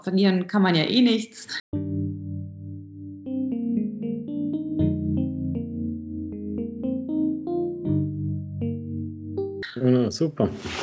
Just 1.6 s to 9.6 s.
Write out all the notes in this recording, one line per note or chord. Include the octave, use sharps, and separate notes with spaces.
G2 D#3 G3 D4
C4
A#3
G#3
A#3
D4
D#4
F2 D3 F3 G#3 D#4
C4
A#3
G#3
A#3
C4
D#4
F4
G2 D3 G3 D#4
A#3
G4